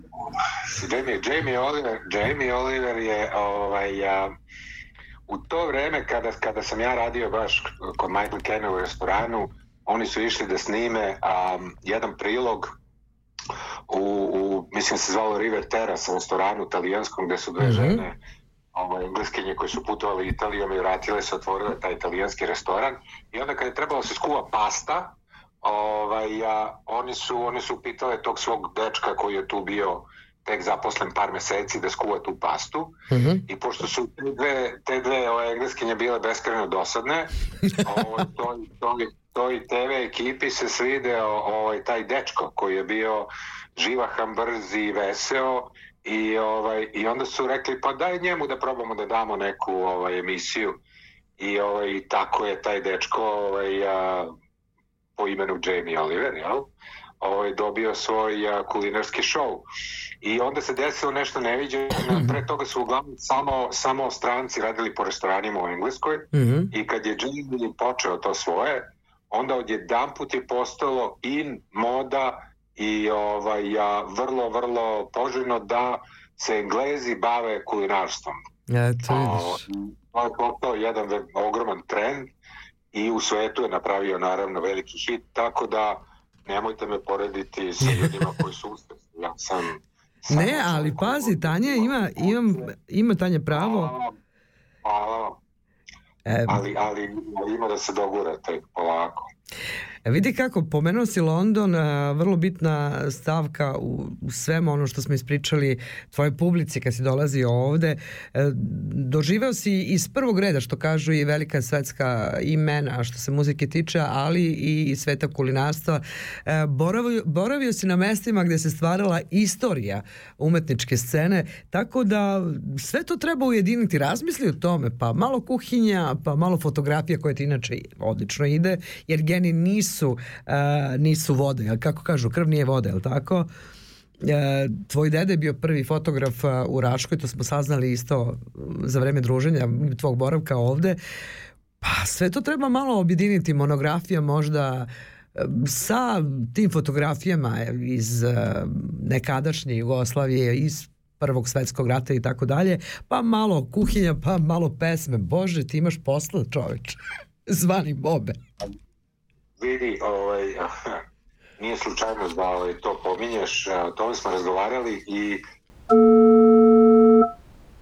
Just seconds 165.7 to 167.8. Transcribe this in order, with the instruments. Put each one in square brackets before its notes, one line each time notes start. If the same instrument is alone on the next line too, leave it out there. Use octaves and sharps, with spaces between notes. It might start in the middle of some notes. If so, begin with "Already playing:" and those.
[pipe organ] A#3 A4